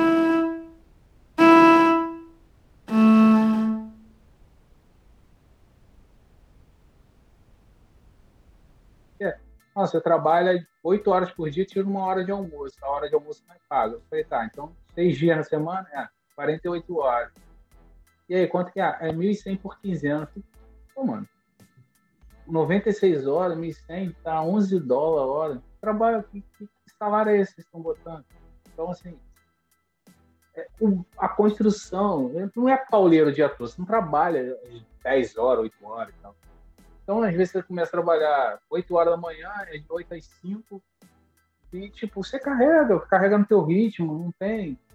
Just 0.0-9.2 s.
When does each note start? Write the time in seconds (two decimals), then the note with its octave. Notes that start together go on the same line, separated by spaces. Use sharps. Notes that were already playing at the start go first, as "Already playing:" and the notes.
Already playing: E4
1.39 E4
2.90 A3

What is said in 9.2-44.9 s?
é? Ah, você trabalha oito horas por dia, tira uma hora de almoço. A hora de almoço não é paga. Eu falei, tá, então seis dias na semana, é 48 horas. E aí, quanto que é? É 1.100 por 15 anos. Pô, mano, 96 horas, 1.100, tá 11 dólares a hora. Trabalho, que, que salário é esse que vocês estão botando? Então, assim, é, o, a construção, não é pauleiro o dia todo, você não trabalha 10 horas, 8 horas e tal. Então, às vezes, você começa a trabalhar 8 horas da manhã, é de 8 às 5, e, tipo, você carrega, carrega no teu ritmo, não tem.